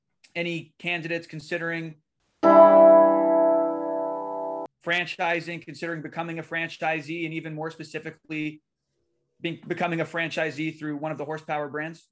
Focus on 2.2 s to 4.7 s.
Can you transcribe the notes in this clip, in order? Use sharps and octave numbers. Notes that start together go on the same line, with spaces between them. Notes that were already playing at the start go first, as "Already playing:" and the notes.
E3 G3 D4 E4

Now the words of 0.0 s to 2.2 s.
any candidates considering